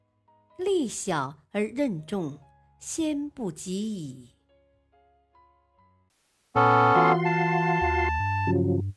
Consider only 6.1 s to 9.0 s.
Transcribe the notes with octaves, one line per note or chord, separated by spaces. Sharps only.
A#2 B3 C#4 A4
E3 F4 F#4 C6
A5
D#2
G2
C#3 F3 F#3